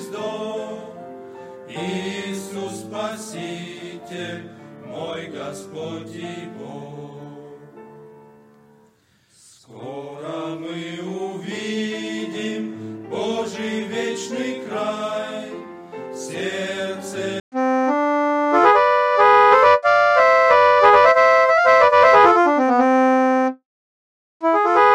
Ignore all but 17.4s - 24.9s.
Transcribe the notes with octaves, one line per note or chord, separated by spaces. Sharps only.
C4
D4
F4 A4
G#4 B4
B4 D5
G#4 B4
A4 C5
B4 D5
D5 F5
C5 E5
B4 D5
G#4 B4
B4 D5
C5 E5
C5 E5
E5
F5
C5 E5
B4 D5
B4 D5
C5 E5
G#4 B4
F4 A4
F4
D4
C4
B3
C4
E4
G#4
F4 A4
G#4 B4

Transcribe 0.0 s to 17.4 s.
вздох. Иисус Спаситель, мой Господь и Бог. Скоро мы увидим Божий вечный край, сердце